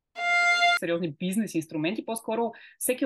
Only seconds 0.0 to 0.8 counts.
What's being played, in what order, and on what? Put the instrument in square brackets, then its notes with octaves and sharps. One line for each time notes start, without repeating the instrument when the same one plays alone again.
[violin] F5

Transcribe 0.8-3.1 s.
сериозни бизнес инструменти. По-скоро всеки